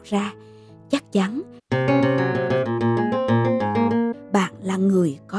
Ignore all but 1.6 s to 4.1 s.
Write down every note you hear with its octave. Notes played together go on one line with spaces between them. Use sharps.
C3
C#4
C3
F#3
C3
C3
A#2
A#2
G#3
C4
A#2
C4
G#2
A#3
A#3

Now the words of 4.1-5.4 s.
bạn là người có